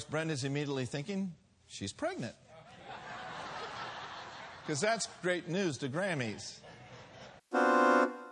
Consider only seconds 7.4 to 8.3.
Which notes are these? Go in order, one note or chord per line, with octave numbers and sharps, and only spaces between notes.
B3 C4 D4 F4 F#4 C5